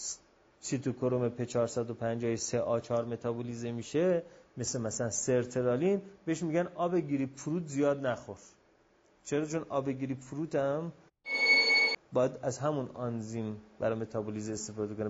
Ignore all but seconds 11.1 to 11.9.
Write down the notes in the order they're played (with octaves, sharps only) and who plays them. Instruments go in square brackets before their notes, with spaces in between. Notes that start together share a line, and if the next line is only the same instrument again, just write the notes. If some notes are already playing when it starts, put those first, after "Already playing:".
[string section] C#7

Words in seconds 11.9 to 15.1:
باید از همون آنزیم برای متابولیزم استفاده کنه.